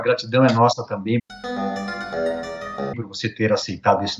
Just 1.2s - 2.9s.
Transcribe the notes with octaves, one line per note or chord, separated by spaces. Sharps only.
F#5
B3
G2
D5
F4
F#5
E2
A#5
D5
D#5
C#2